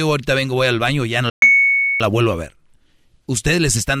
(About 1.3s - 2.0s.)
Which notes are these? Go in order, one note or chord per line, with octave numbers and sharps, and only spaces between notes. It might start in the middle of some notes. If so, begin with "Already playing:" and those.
C#7